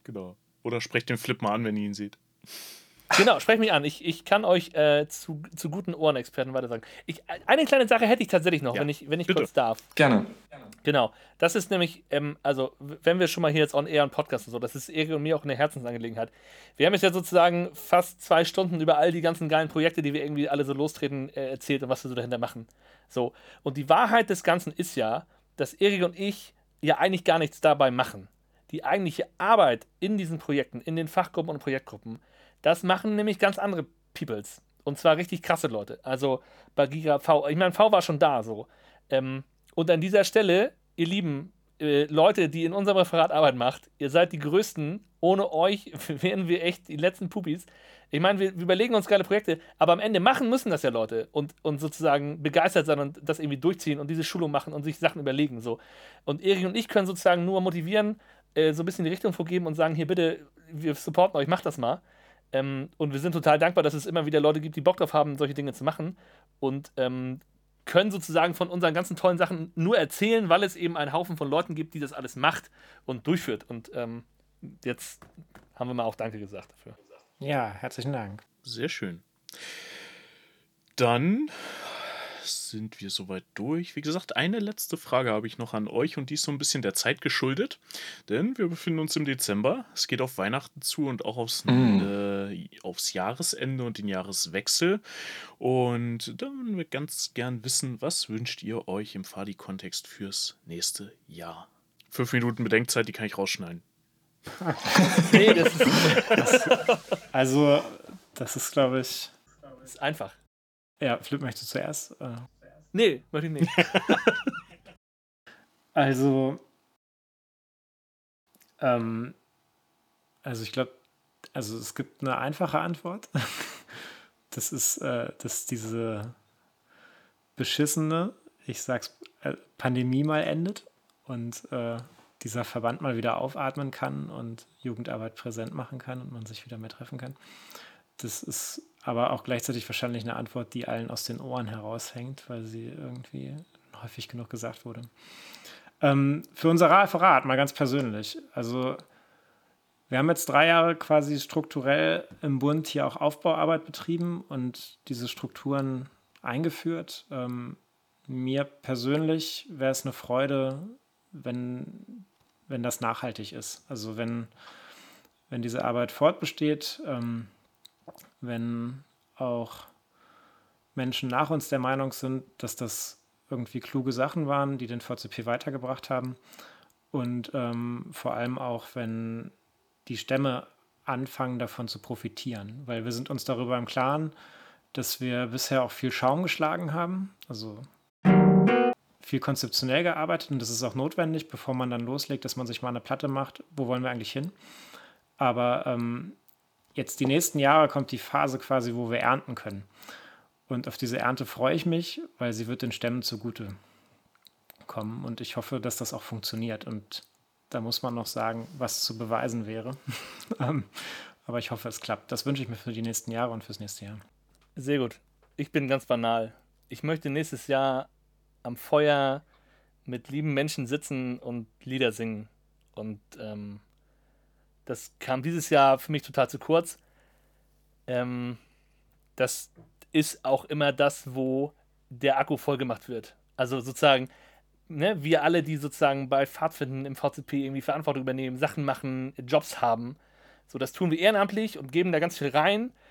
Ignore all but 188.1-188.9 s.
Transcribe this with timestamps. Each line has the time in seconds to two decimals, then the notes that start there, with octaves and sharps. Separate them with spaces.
188.25 D#3 F#3 G3 A#3
188.67 A#3 B3 F#4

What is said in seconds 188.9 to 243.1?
viel konzeptionell gearbeitet und das ist auch notwendig, bevor man dann loslegt, dass man sich mal eine Platte macht, wo wollen wir eigentlich hin. Aber ähm, jetzt die nächsten Jahre kommt die Phase quasi, wo wir ernten können. Und auf diese Ernte freue ich mich, weil sie wird den Stämmen zugute kommen und ich hoffe, dass das auch funktioniert. Und da muss man noch sagen, was zu beweisen wäre. Ähm, aber ich hoffe, es klappt. Das wünsche ich mir für die nächsten Jahre und fürs nächste Jahr. Sehr gut. Ich bin ganz banal. Ich möchte nächstes Jahr am Feuer mit lieben Menschen sitzen und Lieder singen. Und ähm, das kam dieses Jahr für mich total zu kurz. Ähm, das ist auch immer das, wo der Akku vollgemacht wird. Also sozusagen, ne, wir alle, die sozusagen bei Pfadfinden im VCP irgendwie Verantwortung übernehmen, Sachen machen, Jobs haben, so das tun wir ehrenamtlich und geben da ganz viel rein,